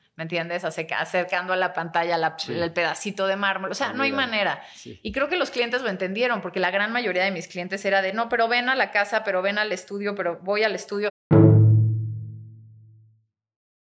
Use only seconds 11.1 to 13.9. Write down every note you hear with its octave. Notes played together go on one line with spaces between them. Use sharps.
F#2 A2 D#3